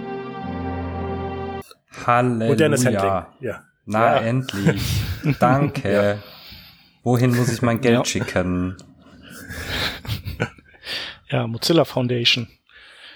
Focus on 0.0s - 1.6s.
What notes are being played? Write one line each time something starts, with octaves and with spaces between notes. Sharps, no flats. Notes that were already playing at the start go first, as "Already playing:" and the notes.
Already playing: C3 F3 A#3 G4
F2 C3 G3 A#3
G4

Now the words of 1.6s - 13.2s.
Halleluja. modernes Handling. Ja. Na, ja. endlich. Danke. Ja. Wohin muss ich mein Geld ja. schicken? Ja, Mozilla Foundation.